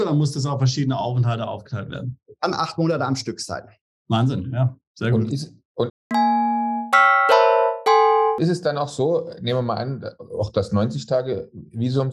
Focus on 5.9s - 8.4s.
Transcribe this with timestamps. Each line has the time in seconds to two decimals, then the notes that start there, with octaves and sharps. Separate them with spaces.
6.11 A#3 G#5
6.93 C#5 G5 C#6 E6 F6 B6
7.29 A#4 C5 C#5 E5 A5 B5
7.86 A4 G5 G#5 C6